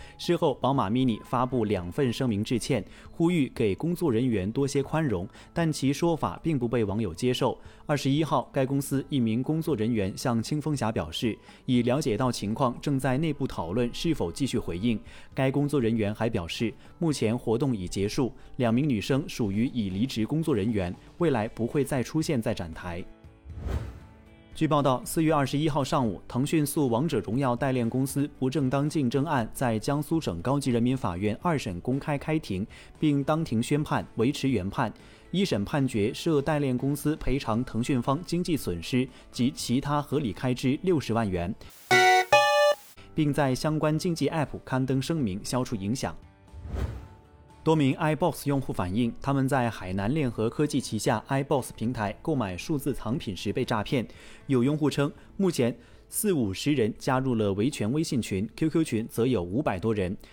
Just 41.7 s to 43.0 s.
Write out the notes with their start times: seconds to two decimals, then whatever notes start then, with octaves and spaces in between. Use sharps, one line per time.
41.91 F#4 A#4 F#5 B6
42.33 D5 G#5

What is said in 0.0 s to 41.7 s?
事后，宝马 MINI 发布两份声明致歉，呼吁给工作人员多些宽容，但其说法并不被网友接受。二十一号，该公司一名工作人员向清风侠表示，已了解到情况，正在内部讨论是否继续回应。该工作人员还表示，目前活动已结束，两名女生属于已离职工作人员，未来不会再出现。在展台。据报道，四月二十一号上午，腾讯诉王者荣耀代练公司不正当竞争案在江苏省高级人民法院二审公开开庭，并当庭宣判，维持原判。一审判决设代练公司赔偿腾讯方经济损失及其他合理开支六十万元，